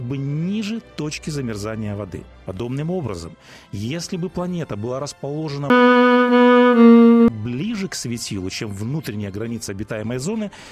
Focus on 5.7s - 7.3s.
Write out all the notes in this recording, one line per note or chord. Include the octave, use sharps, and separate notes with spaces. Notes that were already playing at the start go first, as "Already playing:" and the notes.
Already playing: B3
B3
A#3